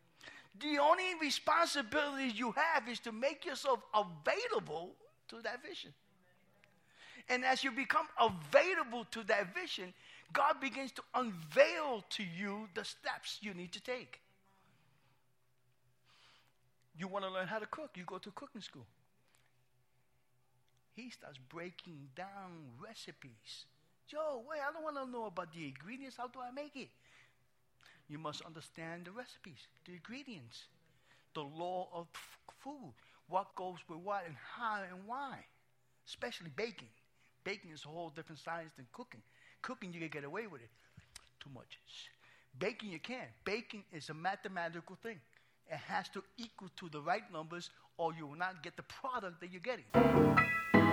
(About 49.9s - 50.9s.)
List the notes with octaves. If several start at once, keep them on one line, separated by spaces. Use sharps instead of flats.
D2 B3 C4 A#4 F5
F2 A2 D3 G3 A#3
E6 G#6 B6 D#7
G#2 E3 B3 G#4 B6